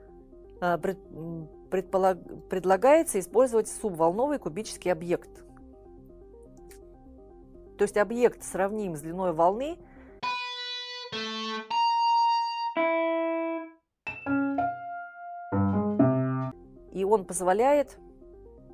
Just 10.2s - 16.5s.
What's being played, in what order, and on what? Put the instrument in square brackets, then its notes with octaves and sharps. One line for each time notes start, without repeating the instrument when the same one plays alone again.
[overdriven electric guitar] B4
A3
A#5
[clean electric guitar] E4
[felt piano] E7
C#4
F5
G2
G#3
C3